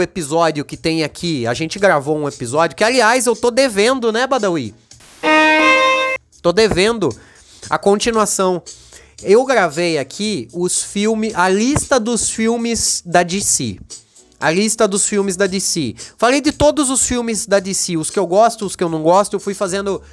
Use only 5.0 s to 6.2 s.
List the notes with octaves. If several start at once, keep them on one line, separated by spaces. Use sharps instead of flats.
D#4
C5